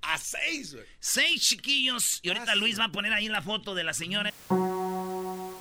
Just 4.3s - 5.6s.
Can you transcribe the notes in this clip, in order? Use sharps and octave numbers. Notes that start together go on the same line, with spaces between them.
F#3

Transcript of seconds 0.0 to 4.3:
A seis, güey. Seis chiquillos. Y ahorita Luis va a poner ahí la foto de la señora.